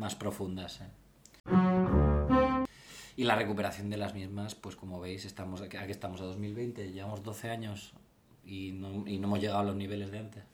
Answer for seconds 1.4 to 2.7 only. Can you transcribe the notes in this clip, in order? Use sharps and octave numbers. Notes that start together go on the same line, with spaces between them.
F#3
D2
C4